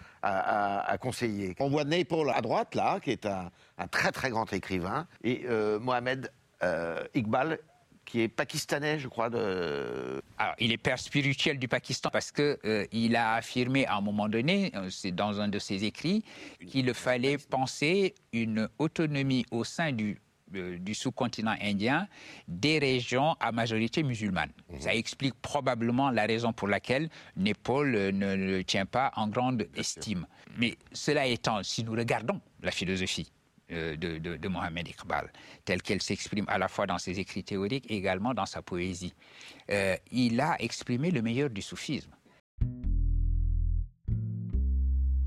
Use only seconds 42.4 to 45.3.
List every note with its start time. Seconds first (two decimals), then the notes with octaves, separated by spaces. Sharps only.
42.61 B2
42.84 E1
44.08 A2 F3
44.53 C2